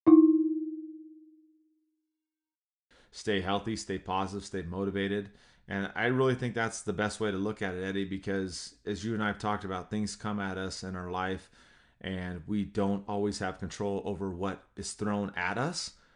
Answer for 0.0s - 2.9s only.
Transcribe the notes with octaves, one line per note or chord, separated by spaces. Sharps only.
D#4 E4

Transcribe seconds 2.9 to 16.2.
stay healthy, stay positive, stay motivated, and I really think that's the best way to look at it, Eddie, because as you and I have talked about, things come at us in our life, and we don't always have control over what is thrown at us,